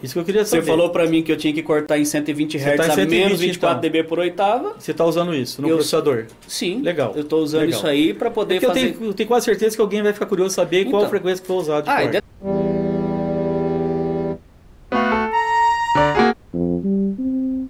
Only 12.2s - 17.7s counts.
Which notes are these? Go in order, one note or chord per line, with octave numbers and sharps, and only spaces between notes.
E2 G3
A3 B3 F#4 F5
A4
A#5
D3 D5
A#3 F#4 G#4
F2
G3
C4